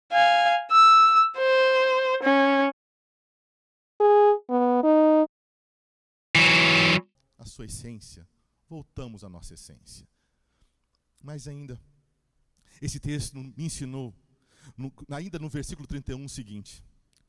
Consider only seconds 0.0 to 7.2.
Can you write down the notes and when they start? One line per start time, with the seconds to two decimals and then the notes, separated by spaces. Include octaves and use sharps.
0.12 F5 G#5
0.71 E6
1.38 C5
2.23 C#4
4.00 G#4
4.50 B3
4.83 D#4
6.35 E3 F#3